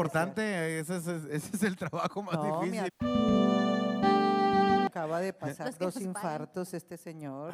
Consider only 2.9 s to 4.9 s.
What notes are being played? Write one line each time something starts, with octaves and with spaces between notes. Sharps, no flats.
B3 D5
A3
G3 B3
A3 D4 G4
G3
B3